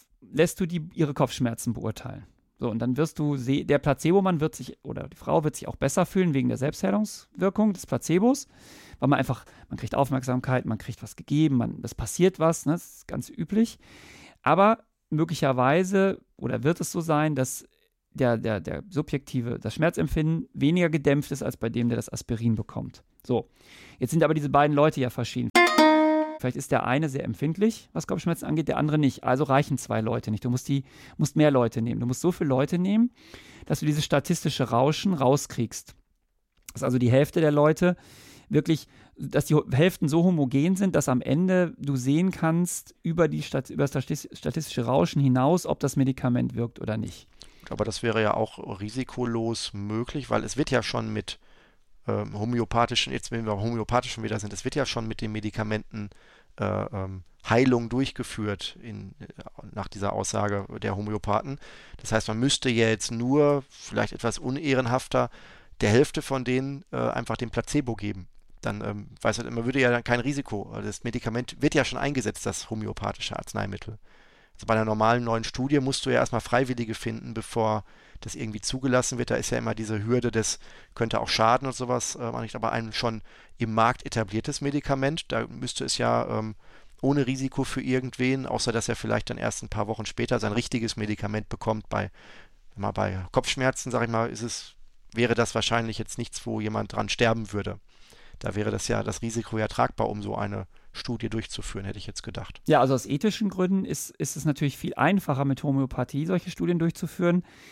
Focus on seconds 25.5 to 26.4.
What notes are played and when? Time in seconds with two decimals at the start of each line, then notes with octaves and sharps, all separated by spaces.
25.55 F4
25.67 D#5
25.78 D#4